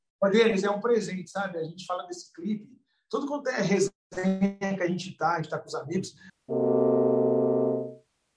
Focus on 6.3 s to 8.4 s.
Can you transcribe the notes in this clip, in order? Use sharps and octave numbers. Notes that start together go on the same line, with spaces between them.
C3 A#3 F#4 A4 D#5